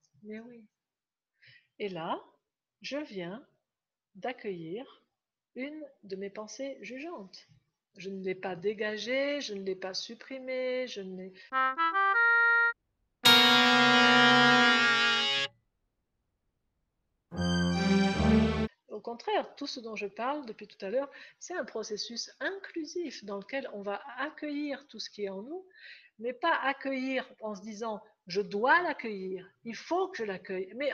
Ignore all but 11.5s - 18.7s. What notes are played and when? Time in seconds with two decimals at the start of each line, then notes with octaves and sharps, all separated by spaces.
11.53 C4
11.78 E4
11.94 G4
12.14 A#4
13.26 A#3 B3 G#4 A#4 C#5
17.35 F2 G6
17.69 G3 G5
18.13 D#2 A3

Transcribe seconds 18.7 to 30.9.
Au contraire, tout ce dont je parle depuis tout à l'heure, c'est un processus inclusif dans lequel on va accueillir tout ce qui est en nous, mais pas accueillir en se disant je dois l'accueillir, il faut que je l'accueille, mais